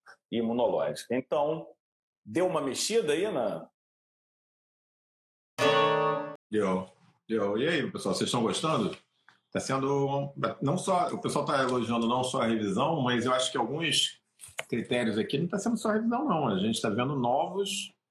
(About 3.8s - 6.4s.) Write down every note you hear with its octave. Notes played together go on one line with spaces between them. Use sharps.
D#3 A3 D4 C#5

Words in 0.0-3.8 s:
imunológica. Então, deu uma mexida aí na.